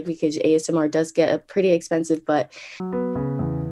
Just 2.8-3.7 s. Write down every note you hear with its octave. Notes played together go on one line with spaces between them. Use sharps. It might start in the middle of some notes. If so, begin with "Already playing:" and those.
Already playing: F#3
B3
C#3
E2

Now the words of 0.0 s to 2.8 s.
because ASMR does get pretty expensive, but